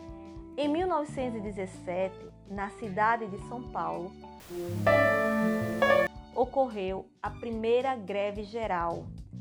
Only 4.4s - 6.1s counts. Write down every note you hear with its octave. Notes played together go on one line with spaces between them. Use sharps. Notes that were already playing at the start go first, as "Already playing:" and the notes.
F3
G#2
C#4 D5 E5
A3
A3
F3
A2
F3 C#5
D5